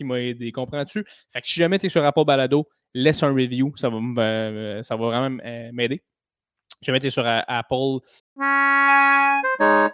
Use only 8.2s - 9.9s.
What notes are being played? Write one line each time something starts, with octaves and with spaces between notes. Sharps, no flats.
C#4
G#5
C5
G#3 D#4 C#5